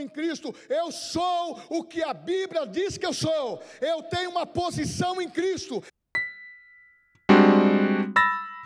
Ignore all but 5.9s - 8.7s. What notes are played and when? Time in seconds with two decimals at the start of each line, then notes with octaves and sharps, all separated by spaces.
6.15 B6
7.29 G3 G#3 C4 D4 F#4
8.16 B5 E6 A6 A#6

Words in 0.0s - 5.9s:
em Cristo. Eu sou o que a Bíblia diz que eu sou. Eu tenho uma posição em Cristo.